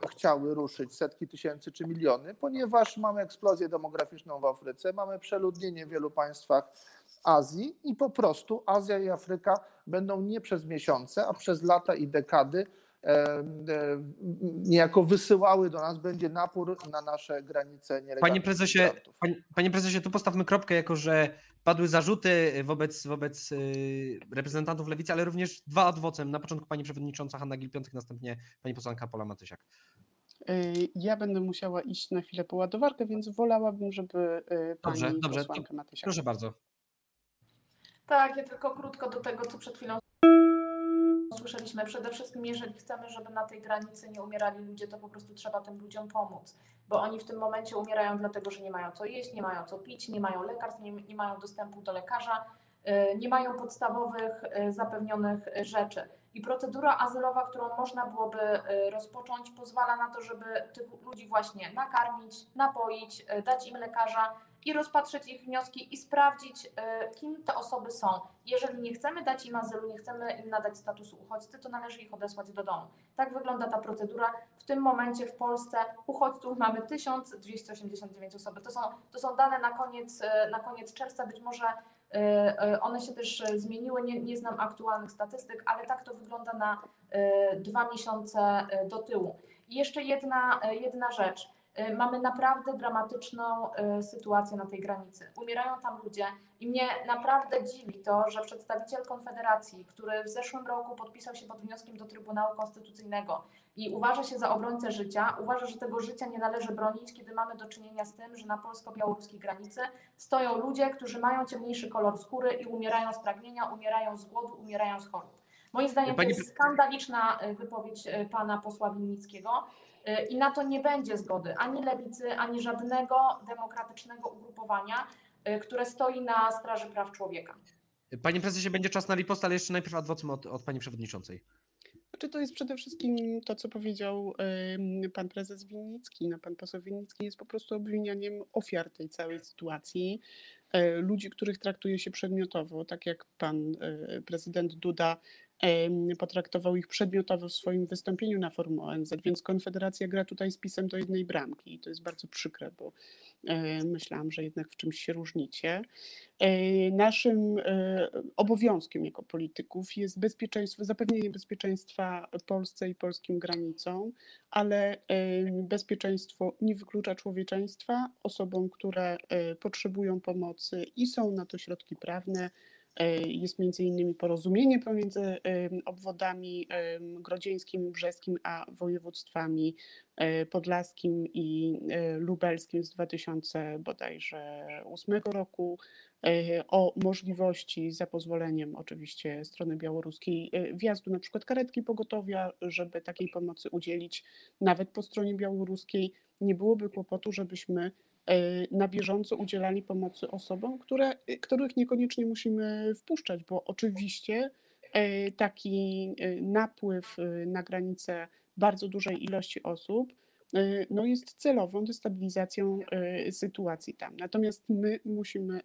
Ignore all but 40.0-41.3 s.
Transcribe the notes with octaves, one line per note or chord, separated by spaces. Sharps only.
E4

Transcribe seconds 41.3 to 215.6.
słyszeliśmy. Przede wszystkim, jeżeli chcemy, żeby na tej granicy nie umierali ludzie, to po prostu trzeba tym ludziom pomóc, bo oni w tym momencie umierają dlatego, że nie mają co jeść, nie mają co pić, nie mają lekarstw, nie, nie mają dostępu do lekarza, y, nie mają podstawowych y, zapewnionych rzeczy. I procedura azylowa, którą można byłoby y, rozpocząć, pozwala na to, żeby tych ludzi właśnie nakarmić, napoić, dać im lekarza, i rozpatrzeć ich wnioski i sprawdzić, e, kim te osoby są. Jeżeli nie chcemy dać im azylu, nie chcemy im nadać statusu uchodźcy, to należy ich odesłać do domu. Tak wygląda ta procedura. W tym momencie w Polsce uchodźców mamy 1289 osoby. To są, to są dane na koniec, e, na koniec czerwca. Być może e, one się też zmieniły, nie, nie znam aktualnych statystyk, ale tak to wygląda na dwa miesiące do tyłu. I jeszcze jedna, jedna rzecz mamy naprawdę dramatyczną y, sytuację na tej granicy. Umierają tam ludzie i mnie naprawdę dziwi to, że przedstawiciel Konfederacji, który w zeszłym roku podpisał się pod wnioskiem do Trybunału Konstytucyjnego i uważa się za obrońcę życia, uważa, że tego życia nie należy bronić, kiedy mamy do czynienia z tym, że na polsko-białoruskiej granicy stoją ludzie, którzy mają ciemniejszy kolor skóry i umierają z pragnienia, umierają z głodu, umierają z chorób. Moim zdaniem to Pani- jest skandaliczna y, wypowiedź y, pana posła Winnickiego y, i na to nie będzie zgody ani lewicy, ani żadnego demokratycznego ugrupowania, które stoi na straży praw człowieka. Panie prezesie, będzie czas na ripost, ale jeszcze najpierw adwocem od, od pani przewodniczącej. Znaczy to jest przede wszystkim to, co powiedział pan prezes Winnicki. No, pan poseł Winnicki jest po prostu obwinianiem ofiar tej całej sytuacji. Ludzi, których traktuje się przedmiotowo, tak jak pan prezydent Duda potraktował ich przedmiotowo w swoim wystąpieniu na forum ONZ, więc Konfederacja gra tutaj z pisem do jednej bramki i to jest bardzo przykre, bo e, myślałam, że jednak w czymś się różnicie. E, Naszym e, obowiązkiem jako polityków jest bezpieczeństwo, zapewnienie bezpieczeństwa Polsce i polskim granicom, ale bezpieczeństwo nie wyklucza człowieczeństwa osobom, które potrzebują pomocy i są na to środki prawne. E, Jest między innymi porozumienie pomiędzy obwodami grodzieńskim, brzeskim, a województwami e, podlaskim i e, lubelskim z 2000 bodajże 8 roku o możliwości za pozwoleniem oczywiście strony białoruskiej wjazdu na przykład karetki pogotowia, żeby takiej pomocy udzielić nawet po stronie białoruskiej. Nie byłoby kłopotu, żebyśmy na bieżąco udzielali pomocy osobom, które, e, których niekoniecznie musimy wpuszczać, bo oczywiście e, taki e, napływ e, na granicę bardzo dużej ilości osób e, no jest celową destabilizacją e, sytuacji tam. Natomiast my musimy